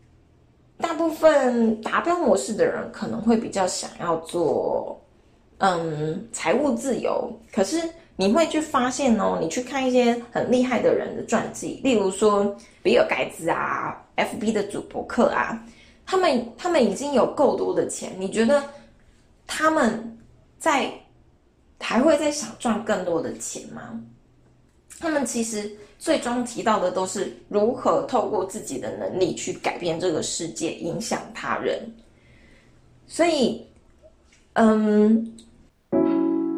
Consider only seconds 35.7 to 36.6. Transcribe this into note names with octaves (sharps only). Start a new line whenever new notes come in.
F#3 C#4 E4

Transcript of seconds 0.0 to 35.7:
大部分达标模式的人可能会比较想要做，嗯，财务自由。可是 你会去发现哦，你去看一些很厉害的人的传记，例如说比尔盖茨啊，FB 的主博客啊。他们他们已经有够多的钱，你觉得他们在还会再想赚更多的钱吗？他们其实最终提到的都是如何透过自己的能力去改变这个世界，影响他人。所以，嗯，